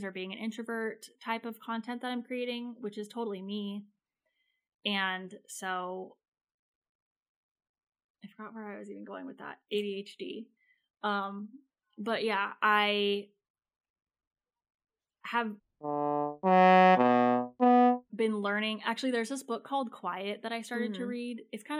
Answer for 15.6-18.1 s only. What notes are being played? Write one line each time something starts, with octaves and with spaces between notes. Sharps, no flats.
D3
F#3
B2
B3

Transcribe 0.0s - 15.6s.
or being an introvert type of content that I'm creating, which is totally me. And so I forgot where I was even going with that. ADHD. Um but yeah, I have